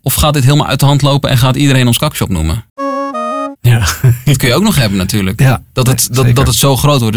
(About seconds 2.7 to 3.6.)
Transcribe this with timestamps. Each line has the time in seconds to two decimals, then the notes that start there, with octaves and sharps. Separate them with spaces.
2.78 C#4 C#5
2.90 C4
2.97 C#4
3.13 A#3 D#5
3.32 C#4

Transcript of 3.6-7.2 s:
Ja. Dat kun je ook nog hebben natuurlijk. Ja, dat, het, dat, dat het zo groot wordt.